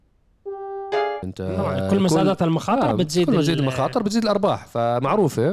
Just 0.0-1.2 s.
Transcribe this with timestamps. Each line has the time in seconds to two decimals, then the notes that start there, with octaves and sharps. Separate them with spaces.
0.47 G4
0.92 G#4 D5 F5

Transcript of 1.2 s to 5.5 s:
أنت طبعاً كل ما زادت المخاطر آه، بتزيد كل ما تزيد المخاطر بتزيد الأرباح فمعروفة